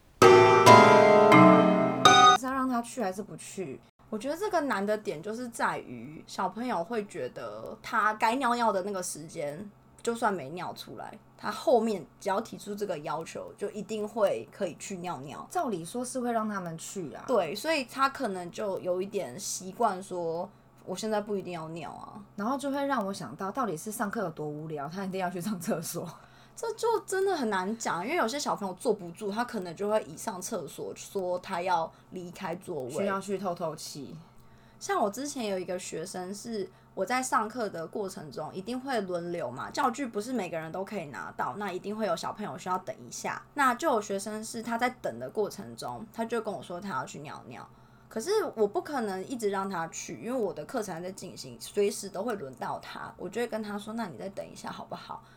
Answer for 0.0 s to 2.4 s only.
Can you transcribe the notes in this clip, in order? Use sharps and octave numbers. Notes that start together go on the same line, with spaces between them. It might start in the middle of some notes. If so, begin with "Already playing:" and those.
A2 E3 F#4 G4 A#4
D3 G#3 A3 F5 B5
C3 F#3 D#4
G4 F#5 D#6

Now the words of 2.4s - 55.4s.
是要让他去还是不去？我觉得这个难的点就是在于小朋友会觉得他该尿尿的那个时间。就算没尿出来，他后面只要提出这个要求，就一定会可以去尿尿。照理说是会让他们去啊。对，所以他可能就有一点习惯说，我现在不一定要尿啊，然后就会让我想到，到底是上课有多无聊，他一定要去上厕所。这就真的很难讲，因为有些小朋友坐不住，他可能就会以上厕所说他要离开座位，需要去透透气。像我之前有一个学生是。我在上课的过程中一定会轮流嘛，教具不是每个人都可以拿到，那一定会有小朋友需要等一下。那就有学生是他在等的过程中，他就跟我说他要去尿尿，可是我不可能一直让他去，因为我的课程还在进行，随时都会轮到他，我就会跟他说，那你再等一下好不好？